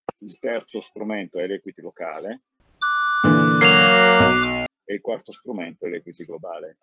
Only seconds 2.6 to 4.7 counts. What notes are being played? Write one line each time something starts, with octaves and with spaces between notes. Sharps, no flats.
D6 F#6
A#2 D3 E3
F#3 A#3 C7 F7
B1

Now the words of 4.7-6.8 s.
e il quarto strumento è l'equity globale.